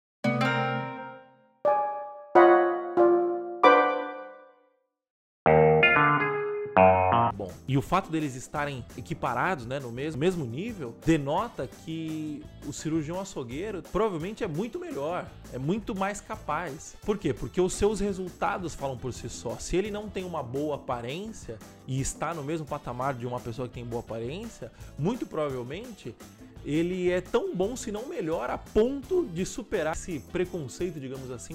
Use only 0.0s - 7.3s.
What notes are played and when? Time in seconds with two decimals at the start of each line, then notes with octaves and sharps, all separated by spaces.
0.24 C3 A3 B3 D5
0.41 C4 A#4
1.65 D5 G#5
2.35 F4 C#5 D#5 F#5 B5
2.97 F4 D5
3.63 D4 B4 C5 F#5 B5 D6
5.46 D#2
5.83 F4
5.96 D3
6.20 G#4
6.77 F#2
7.12 A#2